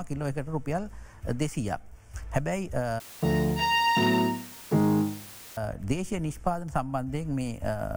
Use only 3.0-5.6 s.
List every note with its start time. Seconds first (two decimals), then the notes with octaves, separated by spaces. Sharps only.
3.22 D2 D3 F3 A#5
3.60 A#5
3.96 A2 F#3 B3 E4
4.71 G#2 D#3 G#3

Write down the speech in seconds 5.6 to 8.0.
දේශය නිෂ්පාදන සම්බන්ධයෙන් මේ